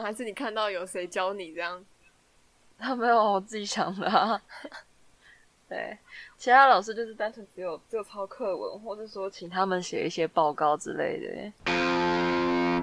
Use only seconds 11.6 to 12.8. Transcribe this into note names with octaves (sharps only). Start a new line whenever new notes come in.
F2 F3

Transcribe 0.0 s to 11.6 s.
还是你看到有谁教你这样？他没有，我自己想的啊。对，其他老师就是单纯只有只有抄课文，或者说请他们写一些报告之类的。